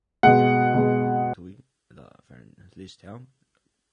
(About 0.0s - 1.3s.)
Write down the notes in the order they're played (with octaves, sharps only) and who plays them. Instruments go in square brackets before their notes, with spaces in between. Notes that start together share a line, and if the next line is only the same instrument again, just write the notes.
[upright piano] B2 G#3 F#5
B2 G#3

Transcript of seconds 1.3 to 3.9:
til, eller for en list her,